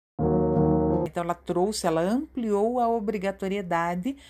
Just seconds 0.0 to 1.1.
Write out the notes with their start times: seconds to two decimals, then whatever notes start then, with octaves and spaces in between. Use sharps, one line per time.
0.19 D#2 D#3 F#3
0.55 D#2 D#3 F#3
0.90 F3